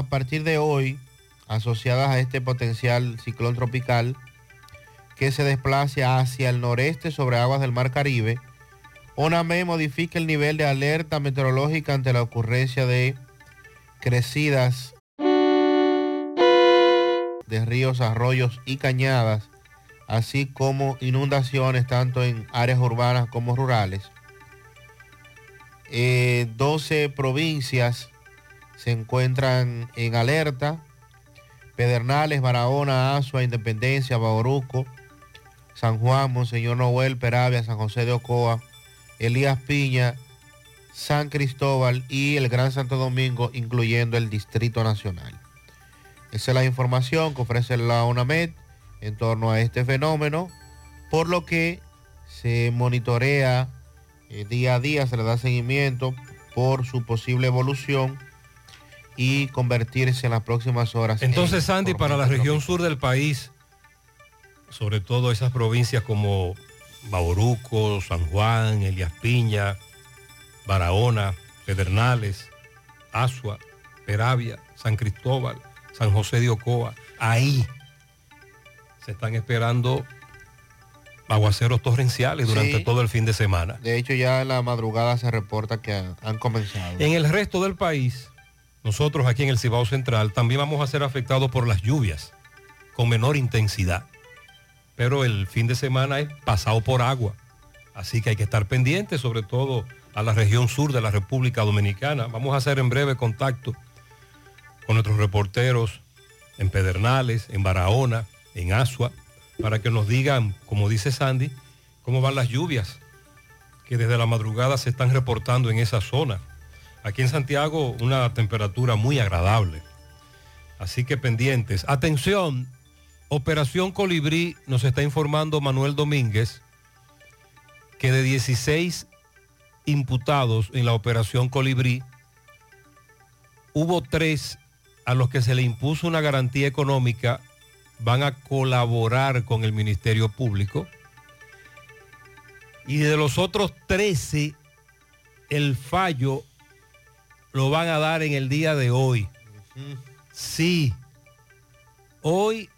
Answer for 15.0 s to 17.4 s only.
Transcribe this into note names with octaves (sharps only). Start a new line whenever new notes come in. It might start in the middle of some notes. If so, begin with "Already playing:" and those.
D4 F#4
F4 B4